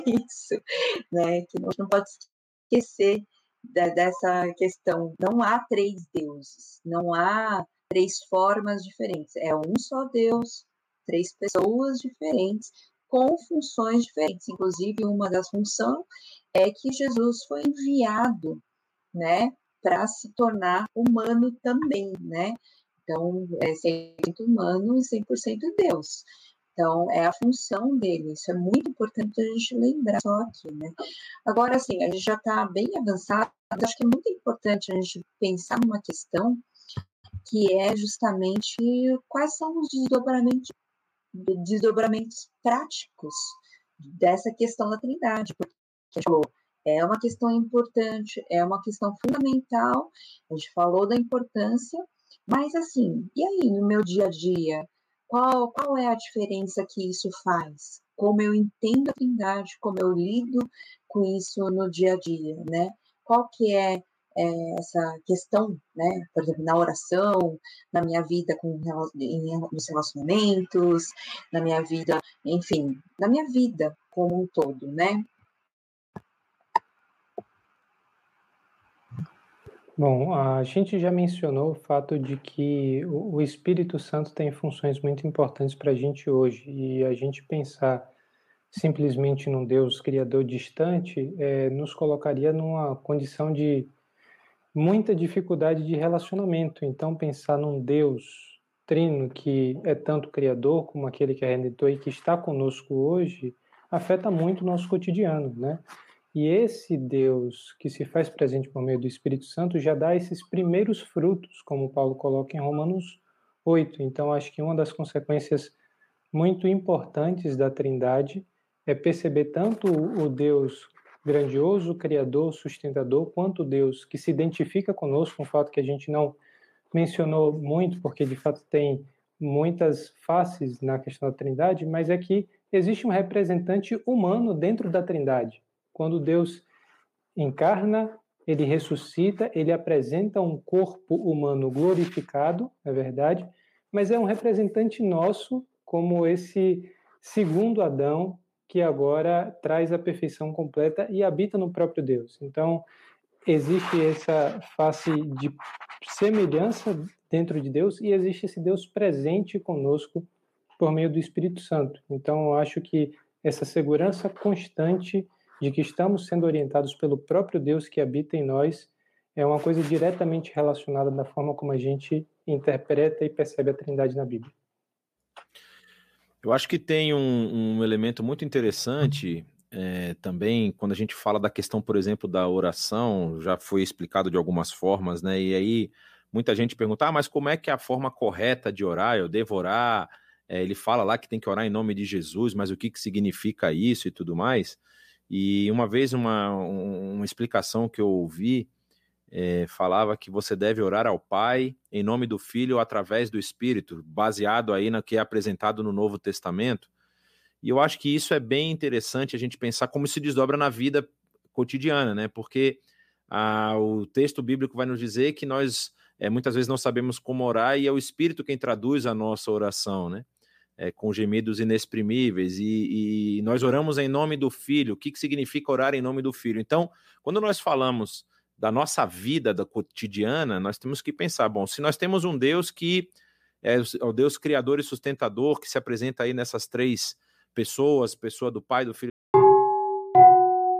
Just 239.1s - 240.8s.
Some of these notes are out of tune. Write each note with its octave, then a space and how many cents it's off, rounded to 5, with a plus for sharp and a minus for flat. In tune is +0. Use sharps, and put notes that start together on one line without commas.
G4 +0 G#5 +20
F#4 -20 F#5 +0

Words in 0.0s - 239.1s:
isso, né? Que a gente não pode esquecer da, dessa questão. Não há três deuses, não há três formas diferentes. É um só Deus, três pessoas diferentes, com funções diferentes. Inclusive, uma das funções é que Jesus foi enviado, né, para se tornar humano também, né? Então, é 100% humano e 100% Deus. Então, é a função dele, isso é muito importante a gente lembrar só aqui, né? Agora, assim, a gente já está bem avançado, acho que é muito importante a gente pensar numa questão que é justamente quais são os desdobramentos, desdobramentos práticos dessa questão da Trindade, porque é uma questão importante, é uma questão fundamental, a gente falou da importância, mas assim, e aí no meu dia a dia, qual, qual é a diferença que isso faz? Como eu entendo a Trindade, como eu lido com isso no dia a dia, né? Qual que é é, essa questão, né, por exemplo, na oração, na minha vida com em, nos relacionamentos, na minha vida, enfim, na minha vida como um todo, né? Bom, a gente já mencionou o fato de que o Espírito Santo tem funções muito importantes para a gente hoje e a gente pensar simplesmente num Deus criador distante é, nos colocaria numa condição de muita dificuldade de relacionamento. Então, pensar num Deus trino que é tanto criador como aquele que é redentor e que está conosco hoje, afeta muito o nosso cotidiano, né? E esse Deus que se faz presente por meio do Espírito Santo já dá esses primeiros frutos, como Paulo coloca em Romanos 8. Então, acho que uma das consequências muito importantes da Trindade é perceber tanto o Deus grandioso Criador, sustentador, quanto Deus que se identifica conosco, um fato que a gente não mencionou muito, porque de fato tem muitas faces na questão da Trindade, mas é que existe um representante humano dentro da Trindade. Quando Deus encarna, ele ressuscita, ele apresenta um corpo humano glorificado, é verdade, mas é um representante nosso, como esse segundo Adão, que agora traz a perfeição completa e habita no próprio Deus. Então, existe essa face de semelhança dentro de Deus e existe esse Deus presente conosco por meio do Espírito Santo. Então, eu acho que essa segurança constante de que estamos sendo orientados pelo próprio Deus que habita em nós é uma coisa diretamente relacionada da forma como a gente interpreta e percebe a Trindade na Bíblia. Eu acho que tem um, um elemento muito interessante é, também quando a gente fala da questão, por exemplo, da oração, já foi explicado de algumas formas, né? E aí muita gente pergunta, ah, mas como é que é a forma correta de orar? Eu devo orar? É, ele fala lá que tem que orar em nome de Jesus, mas o que, que significa isso e tudo mais? E uma vez uma, uma explicação que eu ouvi é, falava que você deve orar ao Pai em nome do Filho através do Espírito, baseado aí no que é apresentado no Novo Testamento. E eu acho que isso é bem interessante a gente pensar como se desdobra na vida cotidiana, né? Porque ah, o texto bíblico vai nos dizer que nós é, muitas vezes não sabemos como orar e é o Espírito quem traduz a nossa oração, né? É, com gemidos inexprimíveis, e, e, nós oramos em nome do Filho. O que, que significa orar em nome do Filho? Então, quando nós falamos da nossa vida da cotidiana, nós temos que pensar, bom, se nós temos um Deus que é o Deus criador e sustentador, que se apresenta aí nessas três pessoas, pessoa do Pai, do Filho